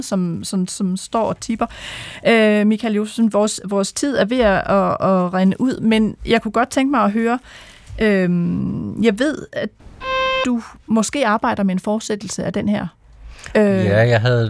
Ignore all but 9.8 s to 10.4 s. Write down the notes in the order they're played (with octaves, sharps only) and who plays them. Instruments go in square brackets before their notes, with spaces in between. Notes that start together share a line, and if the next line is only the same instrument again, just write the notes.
[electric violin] C5